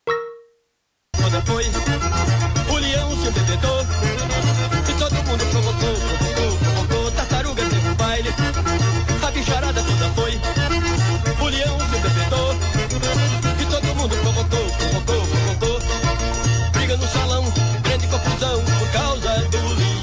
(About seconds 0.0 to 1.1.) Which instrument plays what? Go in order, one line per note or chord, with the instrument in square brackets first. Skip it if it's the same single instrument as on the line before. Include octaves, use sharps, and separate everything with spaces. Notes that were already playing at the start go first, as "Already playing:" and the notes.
[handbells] A#4 C#6 E6 A#6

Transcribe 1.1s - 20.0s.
toda foi, o leão se embebedou, e todo mundo provocou, provocou, provocou, tartaruga deu um baile, a bicharada toda foi, o leão se embebedou, e todo mundo provocou, provocou, provocou, briga no salão, grande confusão por causa do